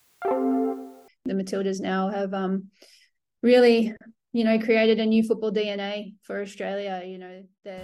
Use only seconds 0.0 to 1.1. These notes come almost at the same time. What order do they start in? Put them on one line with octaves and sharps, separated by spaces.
F5 G4 A4 C4